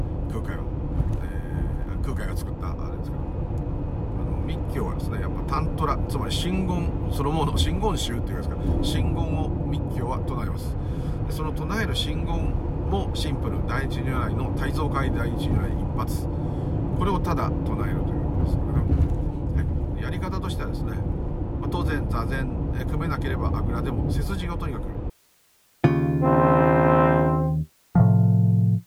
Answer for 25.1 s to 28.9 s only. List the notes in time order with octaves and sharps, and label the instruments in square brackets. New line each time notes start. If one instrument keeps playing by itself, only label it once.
[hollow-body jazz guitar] D#2 C#3 F4
[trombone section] A#1 C4
[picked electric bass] A2 C3 F3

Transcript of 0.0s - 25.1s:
空海は、えー、空海が作ったあれですけど密教はですねやっぱタントラつまり真言そのもの真言宗っていうんですか真言を密教は唱えますでその唱える真言もシンプル第一如来の大蔵会第一如来一発これをただ唱えるということですけど、はい、やり方としてはですね、当然座禅組めなければあぐらでも背筋をとにかく